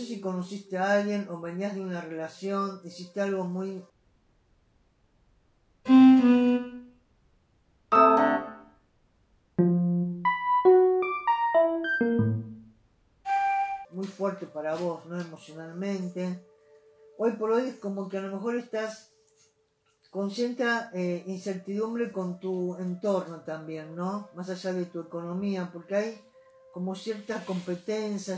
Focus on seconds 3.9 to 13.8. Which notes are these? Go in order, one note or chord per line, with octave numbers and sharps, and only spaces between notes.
C4
B3
C3 A3 D#6 E6
D3
F3
B5
F#4
D6
A#5
E4
G6
A#3
A2
G5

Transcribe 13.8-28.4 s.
muy fuerte para vos, ¿no? Emocionalmente. Hoy por hoy es como que a lo mejor estás con cierta eh, incertidumbre con tu entorno también, ¿no? Más allá de tu economía, porque hay como cierta competencia,